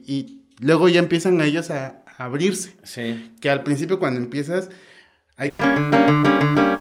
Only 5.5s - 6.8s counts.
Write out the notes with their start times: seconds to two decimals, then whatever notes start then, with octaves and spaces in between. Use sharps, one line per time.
5.59 G3 A#3 C#4
5.76 D3
5.92 G3 A#3 C#4
6.08 D3
6.24 G3 A#3 C#4
6.41 D3
6.56 G3 A#3 C#4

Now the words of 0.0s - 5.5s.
y luego ya empiezan ellos a, abrirse. Sí. Que al principio cuando empiezas... Hay